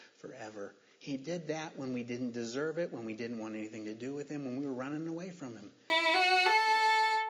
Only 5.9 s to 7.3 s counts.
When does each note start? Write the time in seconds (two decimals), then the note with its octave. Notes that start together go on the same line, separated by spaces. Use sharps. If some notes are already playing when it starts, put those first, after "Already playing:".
Already playing: E4
6.14 F#4
6.46 A4